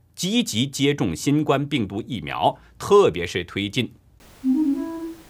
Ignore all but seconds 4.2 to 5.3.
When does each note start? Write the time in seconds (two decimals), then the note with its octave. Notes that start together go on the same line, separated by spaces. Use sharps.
4.43 C4
4.54 D#4
4.64 C#4
4.74 E4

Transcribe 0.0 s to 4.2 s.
积极接种新冠病毒疫苗，特别是推进